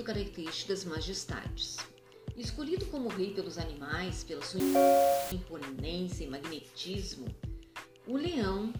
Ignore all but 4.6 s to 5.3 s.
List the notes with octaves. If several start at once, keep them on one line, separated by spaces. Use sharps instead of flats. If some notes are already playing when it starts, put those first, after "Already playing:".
Already playing: C#4 F#4
C#5 F5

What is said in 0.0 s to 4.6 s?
característico das majestades. Escolhido como rei pelos animais, pela sua